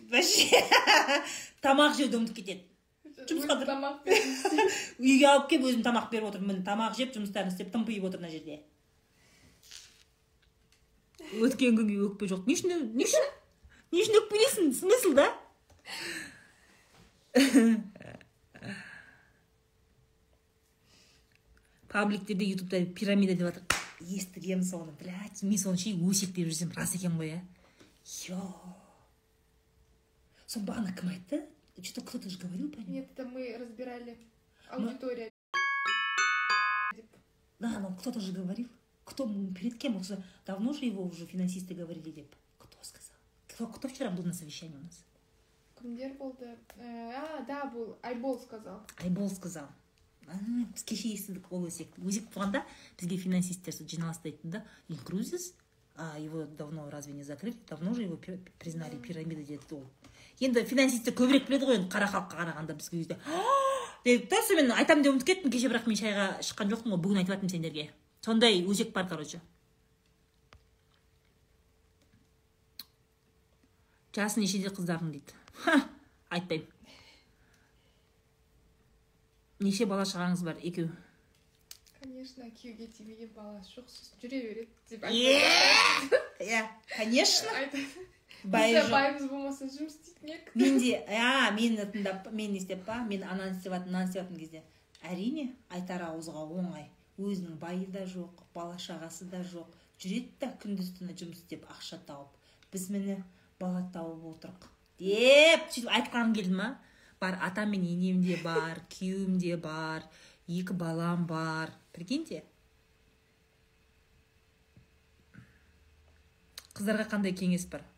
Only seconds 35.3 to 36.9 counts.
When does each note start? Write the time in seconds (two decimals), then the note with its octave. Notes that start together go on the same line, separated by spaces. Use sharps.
35.54 C#6 G#6 C#7
35.86 E6 A6 D#7 F#7
36.18 D#6 F#6 C#7 E7
36.50 C6 D#6 G#6 D#7